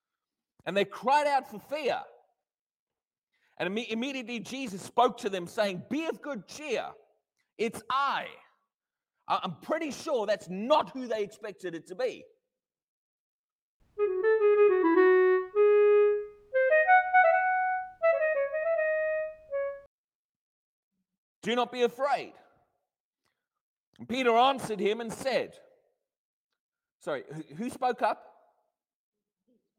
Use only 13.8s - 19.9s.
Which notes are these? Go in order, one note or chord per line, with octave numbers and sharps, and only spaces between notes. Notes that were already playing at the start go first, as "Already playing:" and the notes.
G#4
F#4
A4
G#4
G#4
F#4
E4
F#4
G#4
C5
D#5
F#5
F#5
E5
F#5
E5
C#5
D#5
C#5
D#5
E5
D#5
C#5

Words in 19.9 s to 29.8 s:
Do not be afraid. And Peter answered him and said, Sorry, who- spoke up?